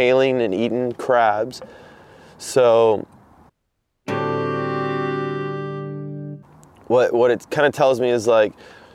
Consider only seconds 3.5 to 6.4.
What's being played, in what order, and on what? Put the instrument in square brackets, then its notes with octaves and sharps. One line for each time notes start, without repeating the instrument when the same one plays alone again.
[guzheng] A2 [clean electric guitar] D3 G3 D4 [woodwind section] C4 F#4 [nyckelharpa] G4